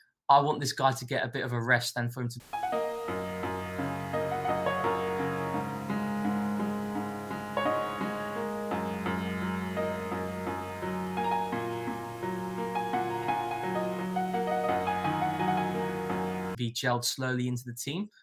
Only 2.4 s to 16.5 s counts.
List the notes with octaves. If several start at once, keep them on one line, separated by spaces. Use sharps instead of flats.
G#5
F#5
A#3 D#5
F#2
F#2
C#3
A#3 D#5
F#5
F#5
F#2 D#5
C#5
F#2 A#4
C#3
G#2
G#3
G#2
G#3
G#2
G#3
C#5
G#2 D#5
G#3
A#3
F#2
F#2
F#3
A#3 D#5
F#2
F#2
F#3
A#3 G#5
A#5
G#5
A#2
A#2
F#3
A#3
G#5
A#2 F#5
A#5
A#5
A#2 G#5
G#5
F#3
D#5
F#3
F#5
A#3 F#5
D#5
F#5
D#5
F#2 F#5
G#5
D#3 G#5
F#5
F#3 G#5
F#5
G#5
A#3
F#2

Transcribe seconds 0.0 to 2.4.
I want this guy to get a bit of a rest and for him to